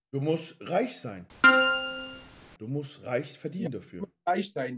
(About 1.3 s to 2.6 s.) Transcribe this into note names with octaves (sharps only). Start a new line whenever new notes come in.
C4 F6